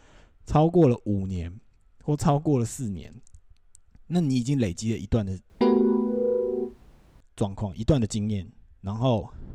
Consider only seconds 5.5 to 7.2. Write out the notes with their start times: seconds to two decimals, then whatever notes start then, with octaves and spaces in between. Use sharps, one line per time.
5.61 A3 B3 F#4 G4 A#4 B4